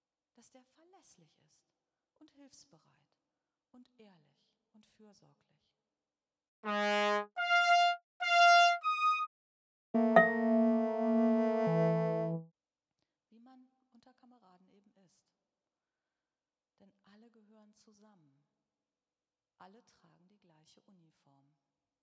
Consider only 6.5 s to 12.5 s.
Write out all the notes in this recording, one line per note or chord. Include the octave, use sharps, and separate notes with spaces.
G#3
F5
F5
D#6
A3 A#3
E5
E3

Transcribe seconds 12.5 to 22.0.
wie man unter Kameraden eben ist. Denn alle gehören zusammen, alle tragen die gleiche Uniform,